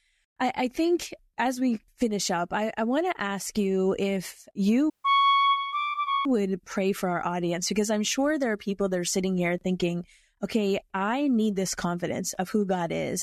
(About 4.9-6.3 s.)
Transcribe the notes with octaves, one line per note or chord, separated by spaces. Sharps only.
C#6
D6
D6
C#6